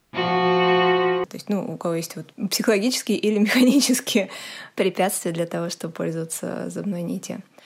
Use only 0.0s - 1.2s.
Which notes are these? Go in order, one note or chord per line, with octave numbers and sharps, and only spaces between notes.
F3 F#4